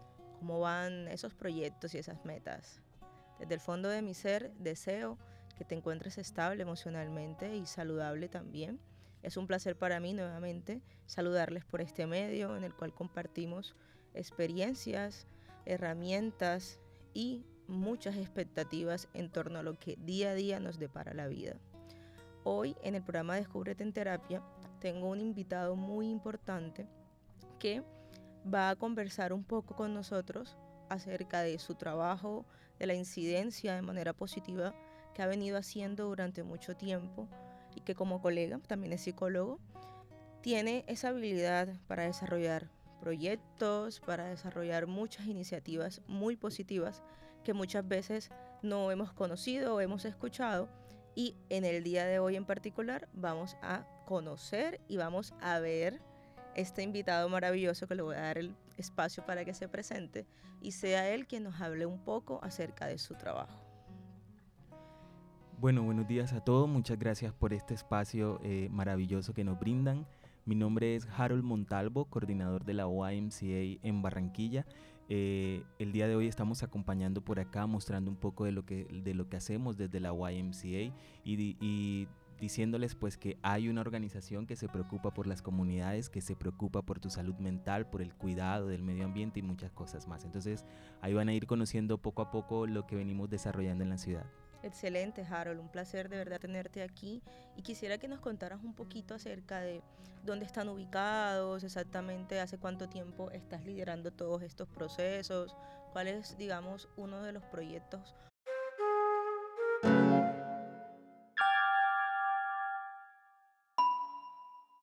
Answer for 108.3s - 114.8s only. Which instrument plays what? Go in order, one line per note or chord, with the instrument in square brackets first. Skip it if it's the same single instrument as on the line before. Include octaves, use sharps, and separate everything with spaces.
[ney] C5
G#4
A#4
[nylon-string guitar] C#3 F#3 A3 [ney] B4
[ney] F5
[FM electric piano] G5 D6 F6 G#6 A6
[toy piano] B5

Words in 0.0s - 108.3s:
¿Cómo van esos proyectos y esas metas? Desde el fondo de mi ser deseo que te encuentres estable emocionalmente y saludable también. Es un placer para mí nuevamente saludarles por este medio en el cual compartimos experiencias, herramientas y muchas expectativas en torno a lo que día a día nos depara la vida. Hoy en el programa Descúbrete en Terapia tengo un invitado muy importante que va a conversar un poco con nosotros acerca de su trabajo, de la incidencia de manera positiva que ha venido haciendo durante mucho tiempo y que como colega, también es psicólogo, tiene esa habilidad para desarrollar proyectos, para desarrollar muchas iniciativas muy positivas que muchas veces no hemos conocido o hemos escuchado y en el día de hoy en particular vamos a conocer y vamos a ver este invitado maravilloso que le voy a dar el espacio para que se presente y sea él quien nos hable un poco acerca de su trabajo. Bueno, buenos días a todos. Muchas gracias por este espacio eh, maravilloso que nos brindan. Mi nombre es Harold Montalvo, coordinador de la YMCA en Barranquilla. Eh, el día de hoy estamos acompañando por acá, mostrando un poco de lo que, de lo que hacemos desde la YMCA y, diciéndoles pues que hay una organización que se preocupa por las comunidades, que se preocupa por tu salud mental, por el cuidado del medio ambiente y muchas cosas más. Entonces ahí van a ir conociendo poco a poco lo que venimos desarrollando en la ciudad. Excelente, Harold. Un placer de verdad tenerte aquí. Y quisiera que nos contaras un poquito acerca de dónde están ubicados, exactamente hace cuánto tiempo estás liderando todos estos procesos, cuál es, digamos, uno de los proyectos